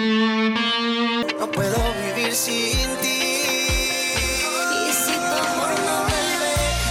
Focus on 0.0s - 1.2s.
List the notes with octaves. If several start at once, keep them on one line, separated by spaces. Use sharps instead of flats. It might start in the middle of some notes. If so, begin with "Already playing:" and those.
Already playing: A3
A#3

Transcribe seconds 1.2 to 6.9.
no puedo vivir sin ti. Y si tu amor no vuelve,